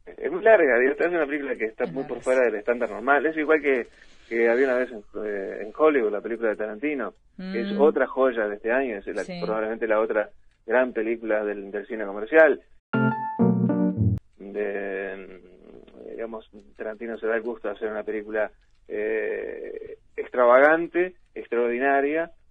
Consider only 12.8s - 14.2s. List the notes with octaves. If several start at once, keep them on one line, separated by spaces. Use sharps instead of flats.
C3 A3 A5 F6
A5
B2 F#3 A3 A#3
F#3 A#3 D4
F#2 A2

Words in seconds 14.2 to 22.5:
de, digamos, Tarantino se da el gusto de hacer una película eh, extravagante, extraordinaria,